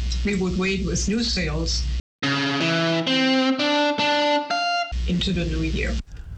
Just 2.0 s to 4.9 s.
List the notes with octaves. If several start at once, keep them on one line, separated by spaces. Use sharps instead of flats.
C#3
E3
C4
D4
D4
F5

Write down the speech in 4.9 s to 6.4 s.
into the new year.